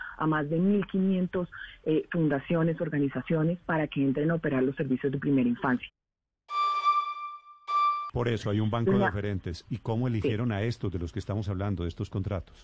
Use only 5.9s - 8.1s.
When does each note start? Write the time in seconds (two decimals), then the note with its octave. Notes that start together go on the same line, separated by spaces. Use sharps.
6.51 D6
7.68 D6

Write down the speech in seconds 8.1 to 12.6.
Por eso hay un banco de oferentes. ¿Y cómo eligieron a estos de los que estamos hablando, de estos contratos?